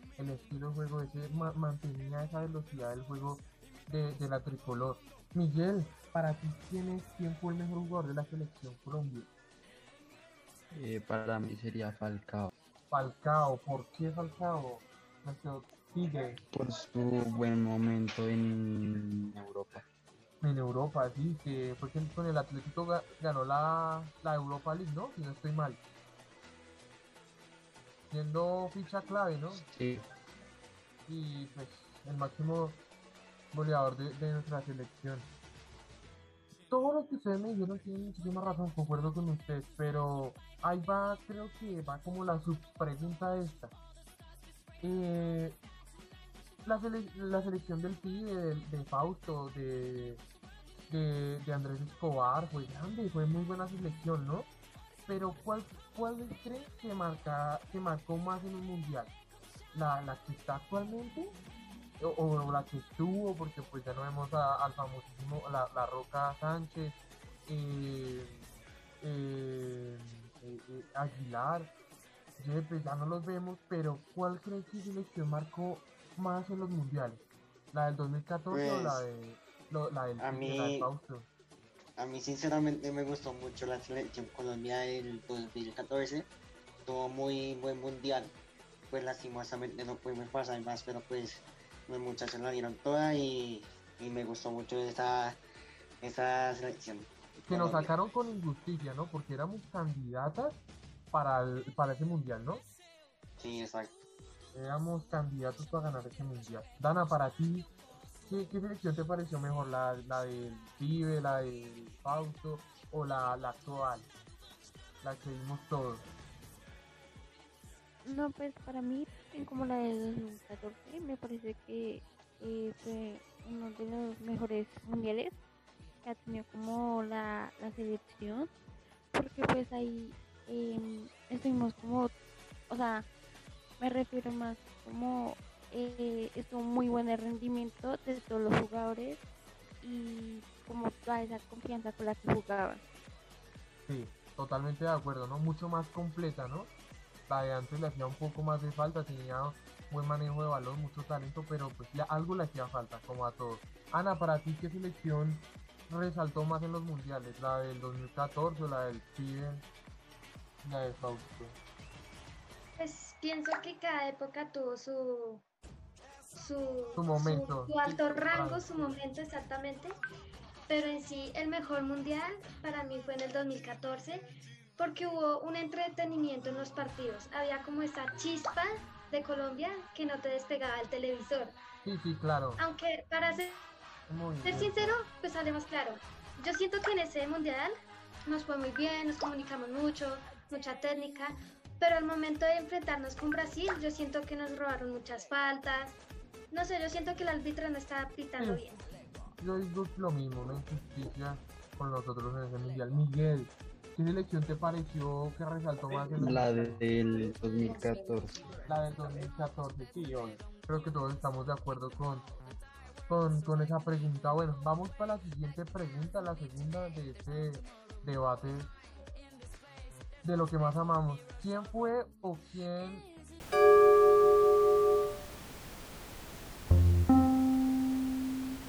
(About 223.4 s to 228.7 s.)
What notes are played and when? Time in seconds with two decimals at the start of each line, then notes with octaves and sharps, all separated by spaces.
223.52 F#4 G#4 D5 F#5 D6
226.71 F2
227.09 C4